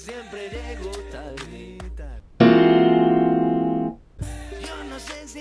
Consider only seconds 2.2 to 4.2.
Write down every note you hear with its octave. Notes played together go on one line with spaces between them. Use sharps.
E3 G#3 A#3 C4 F4 F#4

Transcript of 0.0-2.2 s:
siempre llego tarde.